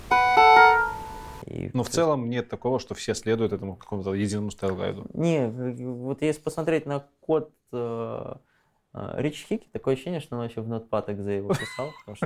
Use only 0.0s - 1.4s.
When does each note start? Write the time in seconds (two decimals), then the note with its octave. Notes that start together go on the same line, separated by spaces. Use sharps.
0.11 B4 F#5
0.37 A4 F#5
0.56 A#4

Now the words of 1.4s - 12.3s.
И Но в целом нет такого, что все следуют этому какому-то единому style guide у. Не, вот если посмотреть на код э, э, Рич Хикки, такое ощущение, что он вообще в Notepad .exe его писал, потому что